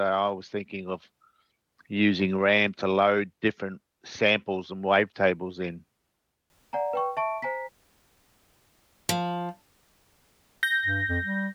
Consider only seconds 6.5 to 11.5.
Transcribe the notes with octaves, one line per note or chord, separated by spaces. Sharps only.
D5 F#5 G#5 A#5
B4 G5 C#6
E5 A5 C#6 D7
C5 G#5 A#5 B6
F3
G6 A#6
G2
F2
G3